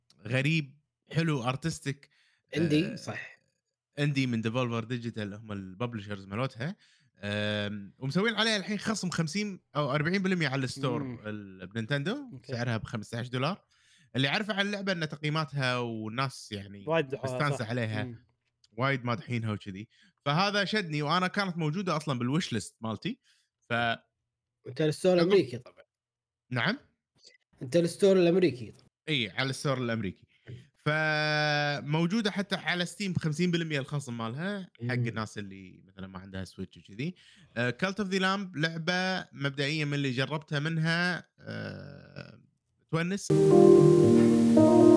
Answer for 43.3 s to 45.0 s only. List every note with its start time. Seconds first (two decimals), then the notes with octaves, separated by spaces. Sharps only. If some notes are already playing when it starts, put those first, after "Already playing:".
Already playing: D#3 G3 G4
43.51 G3 F4
43.76 D#3
44.03 A#2
44.31 A#3
44.57 A#2 D#4
44.68 F4
44.80 D#4